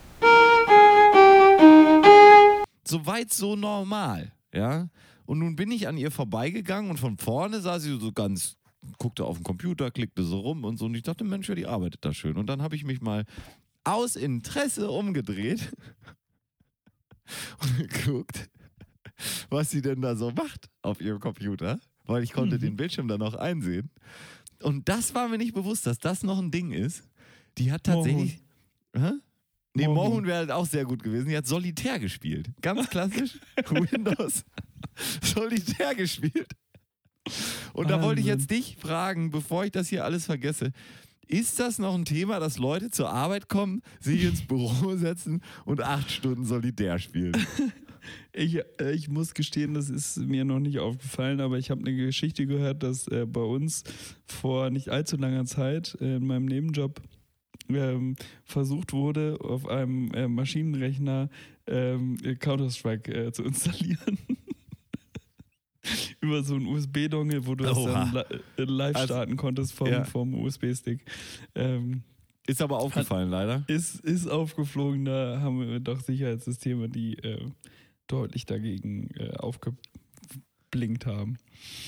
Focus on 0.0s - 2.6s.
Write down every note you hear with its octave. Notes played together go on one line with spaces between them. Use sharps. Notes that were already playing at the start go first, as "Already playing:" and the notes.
A#4
G#4
G4
D#4
G#4